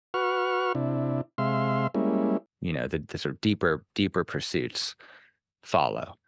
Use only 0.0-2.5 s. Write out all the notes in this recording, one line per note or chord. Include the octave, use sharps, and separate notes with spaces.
F#4 B4 F#5 C#6 F6
C3 D4 E4
C3 G#3 E5 F5 C6
G3 G#3 A#3 C#4 E4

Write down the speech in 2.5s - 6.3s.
You know the the sort of deeper deeper pursuits follow.